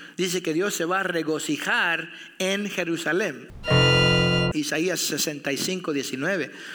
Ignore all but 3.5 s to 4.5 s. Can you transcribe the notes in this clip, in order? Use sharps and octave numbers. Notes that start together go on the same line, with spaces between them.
F1 B4 D#5 F6